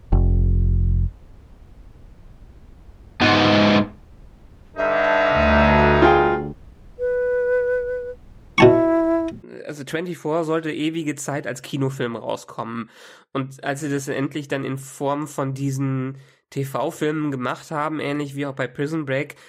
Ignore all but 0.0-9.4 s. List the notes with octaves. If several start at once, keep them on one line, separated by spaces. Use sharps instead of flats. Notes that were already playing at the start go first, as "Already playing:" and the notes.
F1
G#2 B3
G2 D3 D#4 E5
D2
F4 G#4 G5
B4
B2 E4 A5 C#6